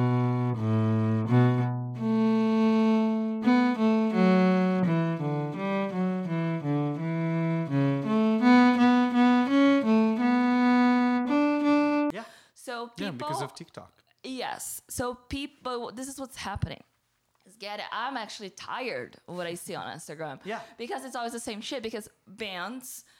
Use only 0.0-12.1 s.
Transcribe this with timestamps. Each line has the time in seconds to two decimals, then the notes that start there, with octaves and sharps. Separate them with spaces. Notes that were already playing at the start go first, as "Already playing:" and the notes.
Already playing: B2
0.57 A2
1.28 B2
2.00 A3
3.43 B3
3.78 A3
4.14 F#3
4.85 E3
5.21 D3
5.56 G3
5.93 F#3
6.28 E3
6.63 D3
7.00 E3
7.70 C#3
8.06 A3
8.42 B3
8.77 B3
9.14 B3
9.49 C#4
9.85 A3
10.20 B3
11.28 D4
11.64 D4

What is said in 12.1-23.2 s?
Yeah. So people Yeah, because of TikTok. Yes. So people, this is what's happening. Is get it? I'm actually tired of what I see on Instagram. Yeah. Because it's always the same shit. Because bands